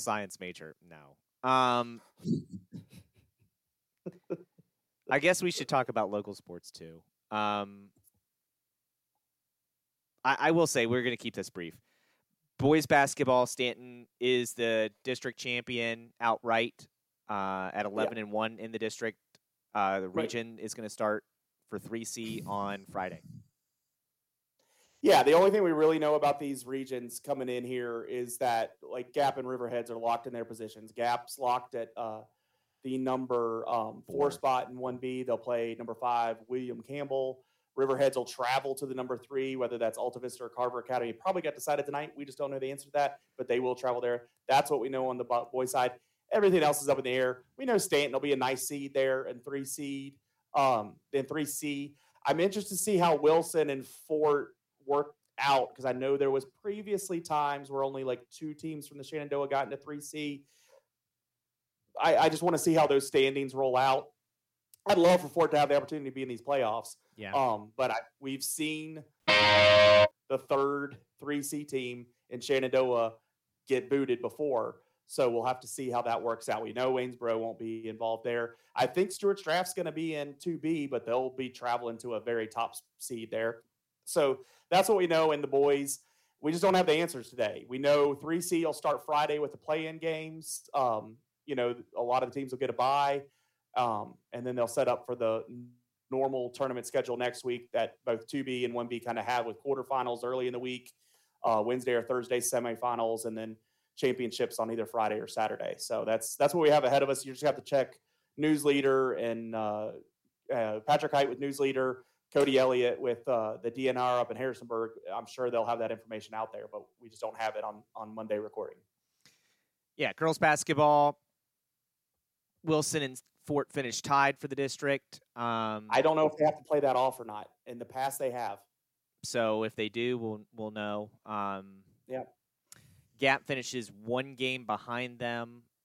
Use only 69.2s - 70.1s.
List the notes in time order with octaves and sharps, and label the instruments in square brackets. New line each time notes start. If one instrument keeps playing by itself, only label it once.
[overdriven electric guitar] D#4 C5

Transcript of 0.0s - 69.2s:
science major, no. Um, I guess we should talk about local sports too. Um, I, I will say we're going to keep this brief. Boys basketball, Staunton is the district champion outright uh, at eleven and one in the district. Uh, the Right. region is going to start for three C on Friday. Yeah, the only thing we really know about these regions coming in here is that like Gap and Riverheads are locked in their positions. Gap's locked at uh, the number um, four spot in one B. They'll play number five, William Campbell. Riverheads will travel to the number three, whether that's Altavista or Carver Academy. Probably got decided tonight. We just don't know the answer to that, but they will travel there. That's what we know on the bo- boys side. Everything else is up in the air. We know Staunton will be a nice seed there and three seed, um, then three C. I'm interested to see how Wilson and Fort work out because I know there was previously times where only like two teams from the Shenandoah got into three C. I, I just want to see how those standings roll out. I'd love for Fort to have the opportunity to be in these playoffs. Yeah, Um, but I, we've seen